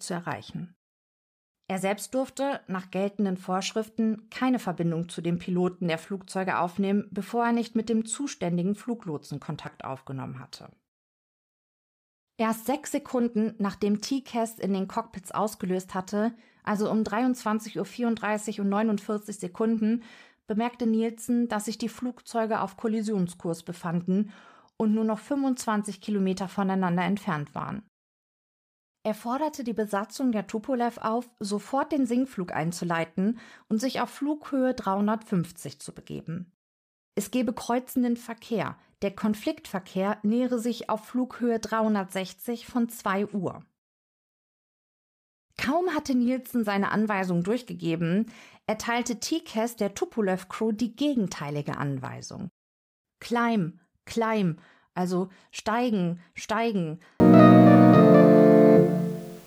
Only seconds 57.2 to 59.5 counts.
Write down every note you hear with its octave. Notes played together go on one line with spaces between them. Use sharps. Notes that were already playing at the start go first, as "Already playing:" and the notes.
Already playing: B2 F#3 A#3 D#4
E5
D#5
D5
D3 F3 A3 D#5
D5